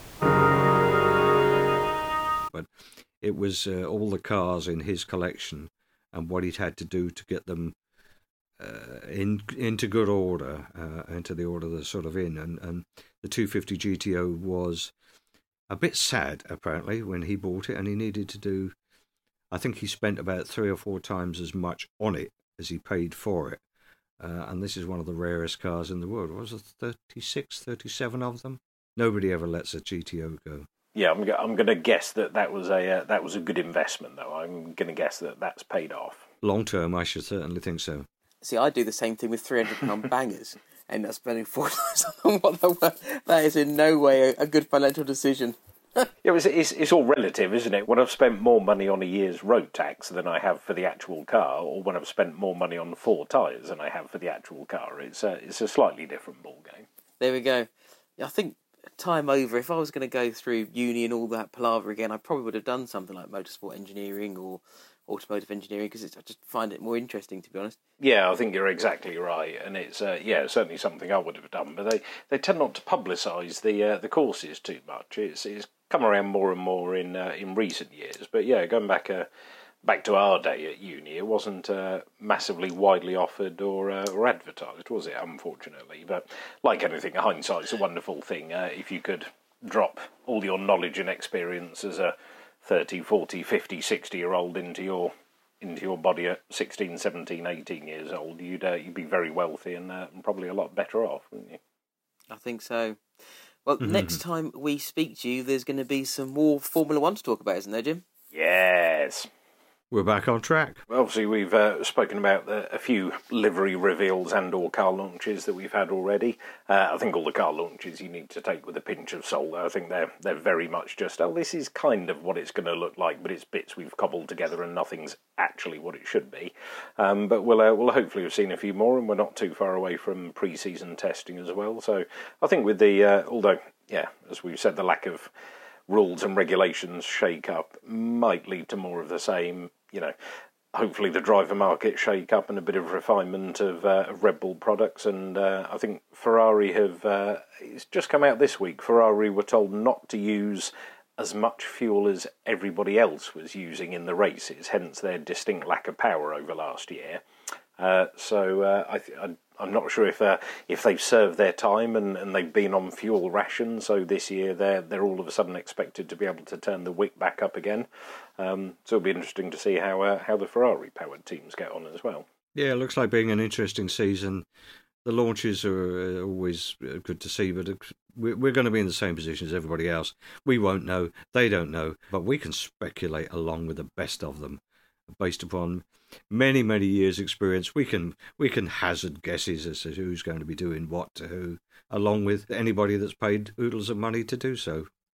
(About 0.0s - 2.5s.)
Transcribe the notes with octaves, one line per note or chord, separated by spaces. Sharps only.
F#1 C#3 G3 D#4 F#4 G#4 A#4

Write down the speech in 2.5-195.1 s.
But it was uh, all the cars in his collection and what he'd had to do to get them uh, in into good order, uh, into the order they're sort of in. And, and the 250 GTO was a bit sad, apparently, when he bought it, and he needed to do I think he spent about three or four times as much on it as he paid for it. Uh, and this is one of the rarest cars in the world. What was it 36, 37 of them? Nobody ever lets a GTO go. Yeah, I'm go- I'm going to guess that that was a uh, that was a good investment, though. I'm going to guess that that's paid off. Long term, I should certainly think so. See, I do the same thing with three hundred pound bangers, end up spending four times on what they're worth. That is in no way a, a good financial decision. Yeah, it's, it's it's all relative, isn't it? When I've spent more money on a year's road tax than I have for the actual car, or when I've spent more money on four tyres than I have for the actual car, it's a, it's a slightly different ball game. There we go. I think time over. If I was going to go through uni and all that palaver again, I probably would have done something like motorsport engineering or automotive engineering because I just find it more interesting, to be honest. Yeah, I think you're exactly right, and it's uh, yeah certainly something I would have done. But they, they tend not to publicise the uh, the courses too much. It's it's come around more and more in uh, in recent years. But yeah, going back uh, back to our day at uni, it wasn't uh, massively widely offered or uh, or advertised, was it? Unfortunately, but like anything, hindsight's a wonderful thing. Uh, if you could drop all your knowledge and experience as a 30, 40, 50, 60 year old into your into your body at 16, 17, 18 years old, you'd uh, you'd be very wealthy and, and probably a lot better off, wouldn't you? I think so. Well, mm-hmm, next mm-hmm. time we speak to you, there's going to be some more Formula One to talk about, isn't there, Jim? Yes. We're back on track. Obviously, we've uh, spoken about a few livery reveals and/or car launches that we've had already. Uh, I think all the car launches you need to take with a pinch of salt. I think they're they're very much just oh, this is kind of what it's going to look like, but it's bits we've cobbled together, and nothing's actually what it should be. Um, but we'll uh, we'll hopefully have seen a few more, and we're not too far away from pre-season testing as well. So I think with the uh, although yeah, as we've said, the lack of rules and regulations shake up might lead to more of the same. You know, hopefully the driver market shake up and a bit of refinement of, uh, of Red Bull products. And uh, I think Ferrari have uh, it's just come out this week. Ferrari were told not to use as much fuel as everybody else was using in the races, hence their distinct lack of power over last year. Uh, so uh, I, th- I, I'm not sure if uh, if they've served their time and, and they've been on fuel rations. So this year they're they're all of a sudden expected to be able to turn the wick back up again. Um, so it'll be interesting to see how uh, how the Ferrari powered teams get on as well. Yeah, it looks like being an interesting season. The launches are uh, always uh, good to see, but we're going to be in the same position as everybody else. We won't know, they don't know, but we can speculate along with the best of them based upon many many years experience we can we can hazard guesses as to who's going to be doing what to who along with anybody that's paid oodles of money to do so